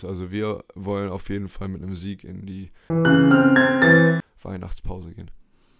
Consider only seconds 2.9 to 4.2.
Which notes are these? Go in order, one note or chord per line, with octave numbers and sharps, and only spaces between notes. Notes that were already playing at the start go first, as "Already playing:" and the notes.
Already playing: E3
C#3 F#6
C4 F6
C4 G#6
E3 A6